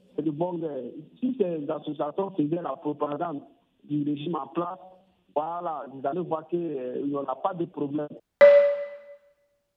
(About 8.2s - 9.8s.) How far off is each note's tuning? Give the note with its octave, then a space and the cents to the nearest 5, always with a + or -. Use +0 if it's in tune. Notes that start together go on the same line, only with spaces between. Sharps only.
D5 -40